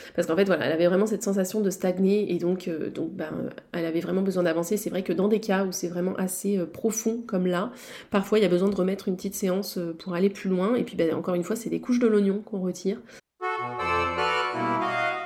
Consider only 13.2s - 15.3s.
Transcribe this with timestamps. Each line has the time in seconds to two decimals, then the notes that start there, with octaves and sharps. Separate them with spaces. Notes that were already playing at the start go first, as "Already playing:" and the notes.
13.42 F#4 A4
13.59 B2
13.79 F2 A4 C5 D5 E6
14.17 F#4 A4 B4 D5 F6 F#6
14.54 G2 B2 A#3 E4
14.80 F#4 D#5 F5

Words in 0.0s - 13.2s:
parce qu'en fait voilà, elle avait vraiment cette sensation de stagner et donc euh, ben elle avait vraiment besoin d'avancer. C'est vrai que dans des cas où c'est vraiment assez euh, profond comme là, parfois il y a besoin de remettre une petite séance pour aller plus loin et puis ben, encore une fois c'est des couches de l'oignon qu'on retire.